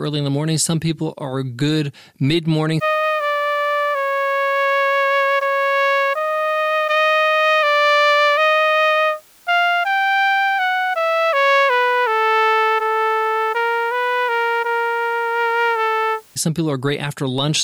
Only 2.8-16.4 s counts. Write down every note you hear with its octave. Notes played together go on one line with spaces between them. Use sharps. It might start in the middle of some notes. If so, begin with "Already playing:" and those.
Already playing: D#5
D5
C#5
C#5
D#5
D#5
D5
D#5
F5
G5
F#5
E5
C#5
B4
A4
A4
A#4
B4
A#4
A#4
A4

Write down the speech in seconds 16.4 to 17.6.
Some people are great after lunch.